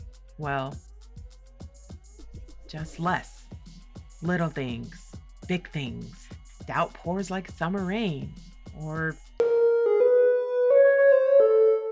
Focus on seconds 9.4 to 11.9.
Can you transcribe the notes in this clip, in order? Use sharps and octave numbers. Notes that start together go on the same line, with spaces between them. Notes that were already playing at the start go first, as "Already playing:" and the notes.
Already playing: A#4
G#4
B4
C#5
C#5
C#5
C5
C#5
A4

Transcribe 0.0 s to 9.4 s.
Well, just less. Little things, big things. Doubt pours like summer rain, or